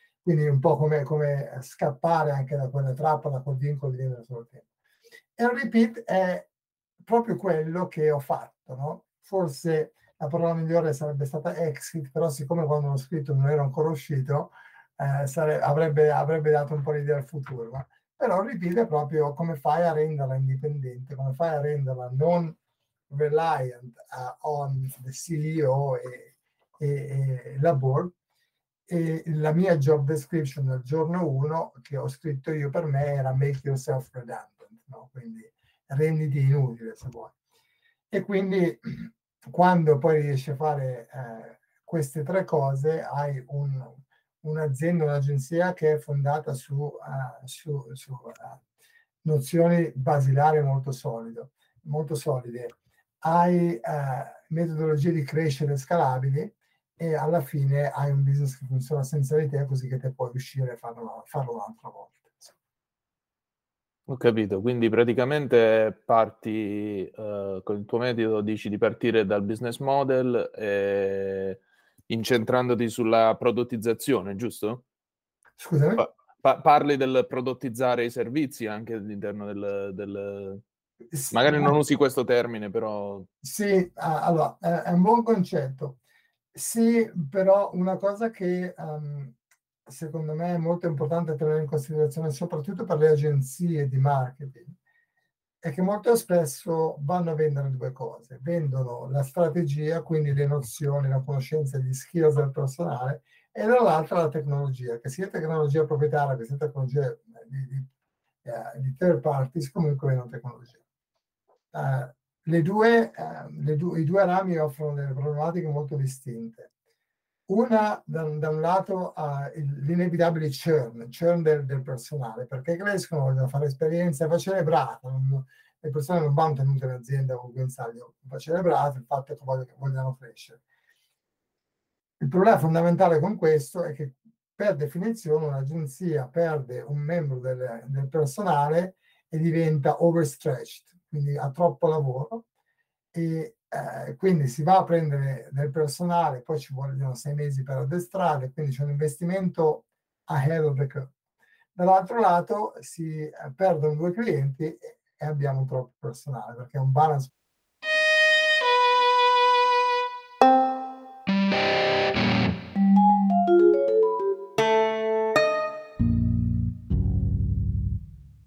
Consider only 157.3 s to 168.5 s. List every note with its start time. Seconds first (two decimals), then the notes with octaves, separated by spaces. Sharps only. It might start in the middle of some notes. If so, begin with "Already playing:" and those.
157.85 D#5
158.64 B4
160.41 C4
161.29 G3
161.52 G4 C5 D5 D#5 G5
162.15 F2 A#2 G3 A#3 C#4
162.76 G3
162.96 G#5
163.10 G3
163.30 F5
163.48 F4
163.60 G#4
163.74 C#5
163.88 A4
164.03 B5
164.20 G4
164.58 A3
165.36 D#5
165.99 A#1 F#2 A#3
166.90 G#1 C#2 F#2